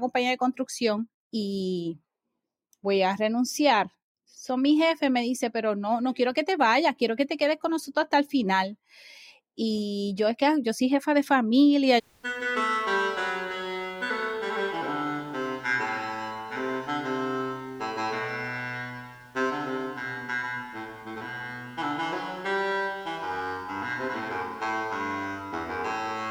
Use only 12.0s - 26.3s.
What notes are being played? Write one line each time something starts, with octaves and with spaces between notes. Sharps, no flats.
B3
B3
A3
G3
F#3
F#3
B3
A3
G3
A3
G3
E3
C3
D3
C3
B2
A2
B2
C3
D3
C3
A2
A2
B2
C3
D3
C3
B2
B2
B2
A2
A2
A2
B2
E3
D3
E3
F#3
G3
E3
F#2
G2
B2
C3
B2
A2
F#2
A2
G2
E2
F#2
A2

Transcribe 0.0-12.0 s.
compañía de construcción y voy a renunciar. Son mi jefe, me dice, pero no, no quiero que te vayas, quiero que te quedes con nosotros hasta el final. Y yo es que yo soy jefa de familia,